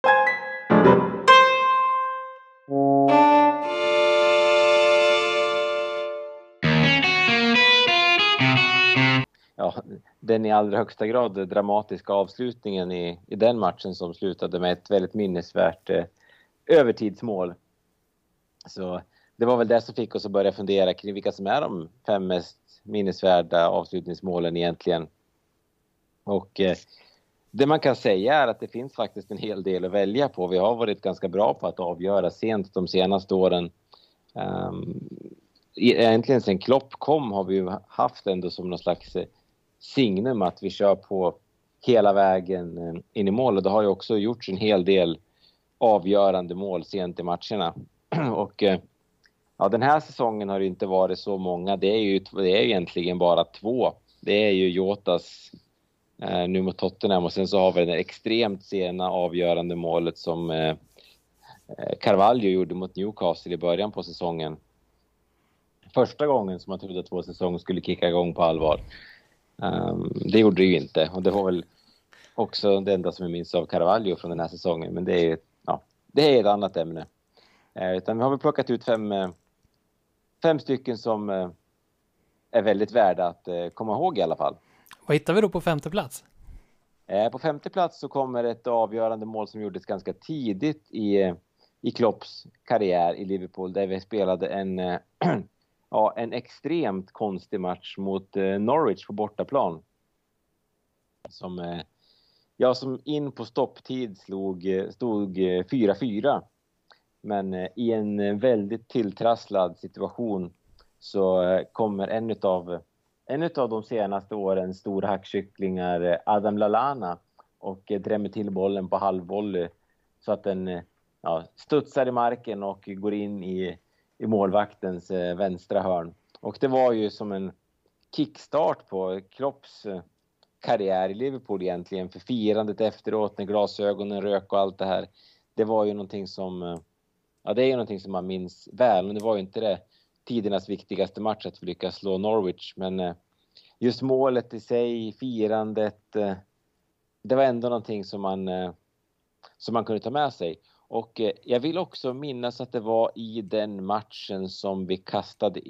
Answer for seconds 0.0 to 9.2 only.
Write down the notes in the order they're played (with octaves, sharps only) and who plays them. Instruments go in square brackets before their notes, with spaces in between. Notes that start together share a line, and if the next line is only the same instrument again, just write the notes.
[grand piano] C5 G#5 G#6
B6
A2 F3 G#3 D4
F1 C3 F#3 G3 B4 C5
[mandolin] C5
[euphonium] C#3
[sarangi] D4
[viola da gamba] F4 A4 D5
[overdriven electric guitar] D#2
C#4
F#4
A#3
B4
F4
G#4
C3
F#4
C3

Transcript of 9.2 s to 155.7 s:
ja, den i allra högsta grad dramatiska avslutningen i, i den matchen som slutade med ett väldigt minnesvärt eh, övertidsmål. Så det var väl det som fick oss att börja fundera kring vilka som är de fem mest minnesvärda avslutningsmålen egentligen. Och eh, det man kan säga är att det finns faktiskt en hel del att välja på. Vi har varit ganska bra på att avgöra sent de senaste åren. Um, egentligen sen Klopp kom har vi ju haft ändå som någon slags eh, signum att vi kör på hela vägen eh, in i mål och det har ju också gjorts en hel del avgörande mål sent i matcherna. och eh, ja, den här säsongen har det inte varit så många. Det är ju det är egentligen bara två. Det är ju Jotas eh, nu mot Tottenham och sen så har vi det extremt sena avgörande målet som eh, eh, Carvalho gjorde mot Newcastle i början på säsongen första gången som man trodde att vår säsong skulle kicka igång på allvar. Um, det gjorde det ju inte och det var väl också det enda som jag minns av Carvalho från den här säsongen. Men det är, ja, det är ett annat ämne. Eh, utan vi har väl plockat ut fem, eh, fem stycken som eh, är väldigt värda att eh, komma ihåg i alla fall. Vad hittar vi då på femte plats? Eh, på femte plats så kommer ett avgörande mål som gjordes ganska tidigt i, eh, i Klopps karriär i Liverpool där vi spelade en eh, ja, en extremt konstig match mot eh, Norwich på bortaplan. Som, eh, ja, som in på stopptid slog, stod 4-4. Men i en väldigt tilltrasslad situation så kommer en av en av de senaste årens stora hackkycklingar, Adam Lalana, och drämmer till bollen på halvvolley så att den eh, ja, studsar i marken och går in i i målvaktens eh, vänstra hörn. Och det var ju som en kickstart på Klopps eh, karriär i Liverpool egentligen. För firandet efteråt när glasögonen rök och allt det här. Det var ju någonting som... Eh, ja, det är ju någonting som man minns väl. Men det var ju inte det tidernas viktigaste match att lyckas slå Norwich. Men eh, just målet i sig, firandet. Eh, det var ändå någonting som man, eh, som man kunde ta med sig. Och eh, jag vill också minnas att det var i den matchen som vi kastade